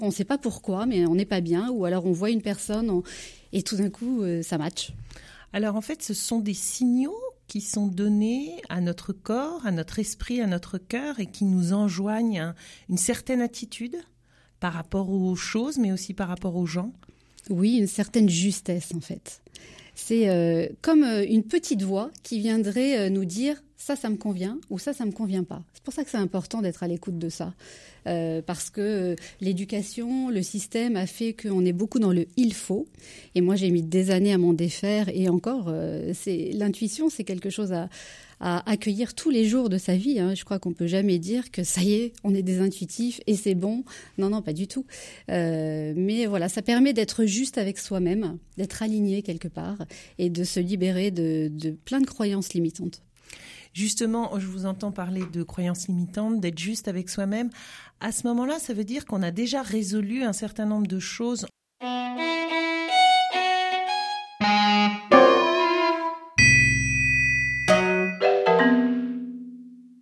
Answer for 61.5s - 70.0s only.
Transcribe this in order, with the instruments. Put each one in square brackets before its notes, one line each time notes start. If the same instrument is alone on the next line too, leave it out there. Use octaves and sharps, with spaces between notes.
[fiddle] B3
E4
E4
F#5
F#4
G#5
[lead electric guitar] G#3 G#5
[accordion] F#2 F#4 [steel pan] C4 C#5 D5 [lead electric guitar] F4
[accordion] E4
[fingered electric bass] C2 A2 C3 [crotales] B6 D#7
[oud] F#3 D#5
[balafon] G4 B4 D5 D#5 F5 F#5
F3 A#4 E5 F#5 A5
B3 C4 C6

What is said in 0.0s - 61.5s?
On ne sait pas pourquoi, mais on n'est pas bien. Ou alors on voit une personne et tout d'un coup, euh, ça match. Alors en fait, ce sont des signaux qui sont donnés à notre corps, à notre esprit, à notre cœur et qui nous enjoignent une certaine attitude par rapport aux choses, mais aussi par rapport aux gens. Oui, une certaine justesse en fait. C'est euh, comme euh, une petite voix qui viendrait nous dire ça, ça me convient ou ça, ça me convient pas. C'est pour ça que c'est important d'être à l'écoute de ça, euh, parce que euh, l'éducation, le système a fait qu'on est beaucoup dans le il faut. Et moi, j'ai mis des années à m'en défaire. Et encore, euh, c'est l'intuition, c'est quelque chose à, à accueillir tous les jours de sa vie. Hein. Je crois qu'on peut jamais dire que ça y est, on est des intuitifs et c'est bon. Non, non, pas du tout. Euh, mais voilà, ça permet d'être juste avec soi-même, d'être aligné quelque part et de se libérer de, de plein de croyances limitantes. Justement, je vous entends parler de croyances limitantes, d'être juste avec soi-même. À ce moment-là, ça veut dire qu'on a déjà résolu un certain nombre de choses